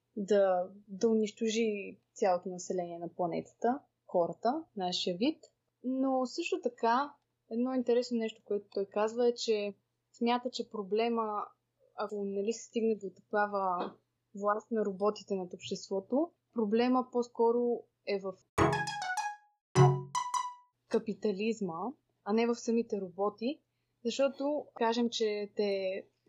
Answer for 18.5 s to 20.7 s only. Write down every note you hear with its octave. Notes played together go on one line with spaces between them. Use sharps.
F#2 C#3 E3 G#3 C#6
G#5
G#5
F#5
G#5
F#2 C#3 F#3 B5
B5
B5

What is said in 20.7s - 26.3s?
капитализма, а не в самите роботи, защото кажем, че те